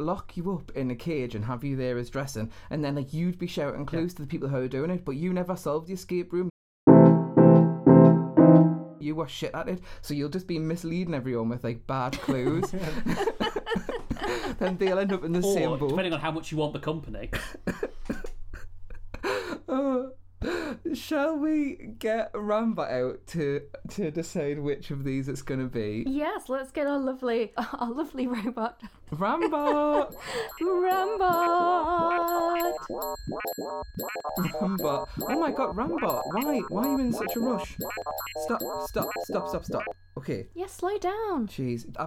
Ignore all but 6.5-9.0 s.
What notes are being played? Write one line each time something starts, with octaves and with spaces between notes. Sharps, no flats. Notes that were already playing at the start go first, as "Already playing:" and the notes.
C3 E3 A3 C4
C3 E3 A3 C4
C3 E3 A3 C4
E3 C4 D#4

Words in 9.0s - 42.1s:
You were shit at it, so you'll just be misleading everyone with like bad clues. then they'll end up in the or same boat. depending on how much you want the company. Uh, shall we get Rambot out to to decide which of these it's going to be? Yes, let's get our lovely, our lovely robot, Rambot. Rambot. Rambot. Oh my God, Rambot! Why? Why are you in such a rush? Stop! Stop! Stop! Stop! Stop! Okay. Yes, slow down. Jeez, I